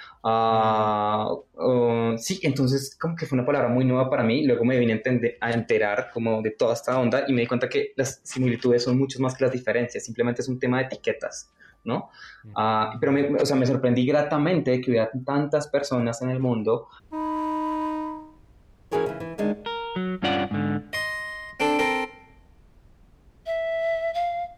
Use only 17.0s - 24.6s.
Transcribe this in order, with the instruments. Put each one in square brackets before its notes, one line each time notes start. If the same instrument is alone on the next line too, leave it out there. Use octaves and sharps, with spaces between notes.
[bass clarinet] D#4 [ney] B5
[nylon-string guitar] E3 C#4 F#4 G#4 A#4 C#5
C#3 E3
E3
D3 D#3 G#3 D4
[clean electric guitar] A#4
F#3
G2 C#4 F4 D5 F#5
G#2 D3
[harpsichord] D#5 C6
C4 D4 A4
C4 A4 A#4
[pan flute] E5
F5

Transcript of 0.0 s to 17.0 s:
Ah, sí, entonces como que fue una palabra muy nueva para mí. Luego me vine a, a enterar como de toda esta onda y me di cuenta que las similitudes son mucho más que las diferencias. Simplemente es un tema de etiquetas. ¿No? Ah, pero me, o sea, me sorprendí gratamente que hubiera tantas personas en el mundo